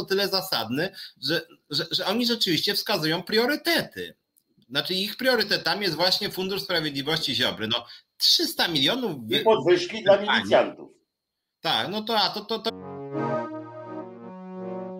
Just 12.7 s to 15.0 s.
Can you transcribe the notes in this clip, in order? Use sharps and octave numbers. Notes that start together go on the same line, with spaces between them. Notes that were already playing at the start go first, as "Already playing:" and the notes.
Already playing: F#2
C#3
A#2 D#4
A#2
F#3
F#3
A#2